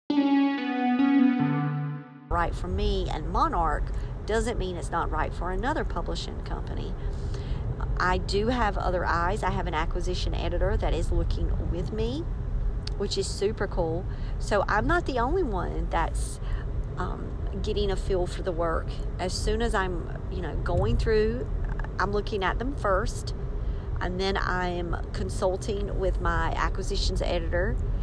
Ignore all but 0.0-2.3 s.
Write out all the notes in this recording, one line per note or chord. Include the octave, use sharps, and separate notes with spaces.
D4
C#4
B3
C#4
B3
D3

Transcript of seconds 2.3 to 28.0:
right for me and Monarch doesn't mean it's not right for another publishing company. I do have other eyes. I have an acquisition editor that is looking with me, which is super cool. So I'm not the only one that's um, getting a feel for the work. As soon as I'm, you know, going through, I'm looking at them first, and then I'm consulting with my acquisitions editor,